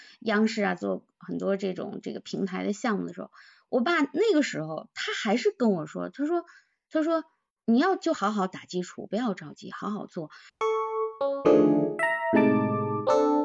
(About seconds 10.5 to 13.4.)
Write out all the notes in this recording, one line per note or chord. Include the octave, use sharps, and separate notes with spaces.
A4 C#6
C#4
D3 D#3 F3 A3 D4 G#4
E5 A#5
A2 C3 G#3 D#4 A5 D6
C4 D4 A4